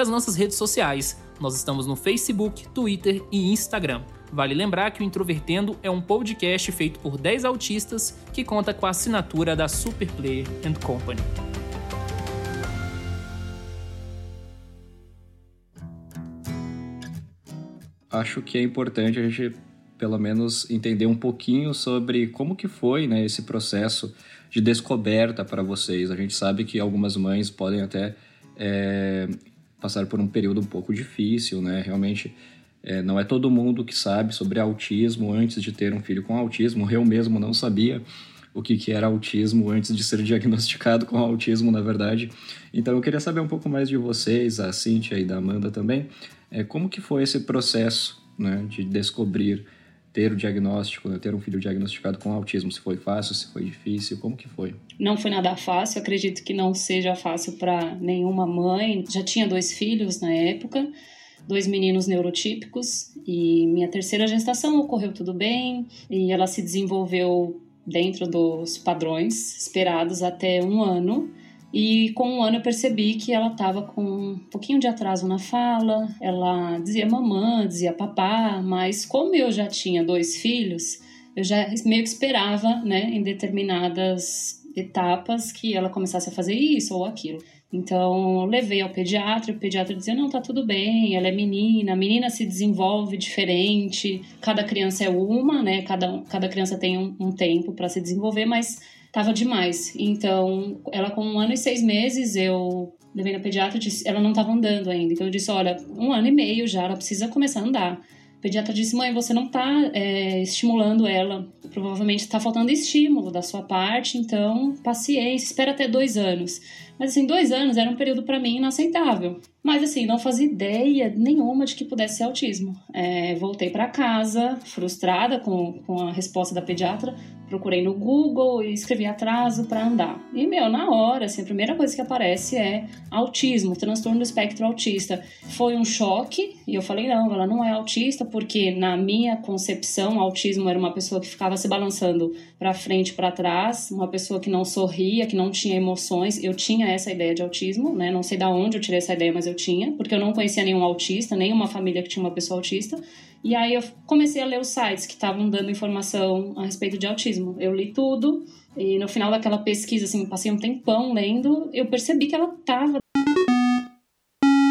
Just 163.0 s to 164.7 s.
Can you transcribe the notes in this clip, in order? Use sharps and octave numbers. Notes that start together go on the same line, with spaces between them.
C#4
D4
F#4
B3
C#4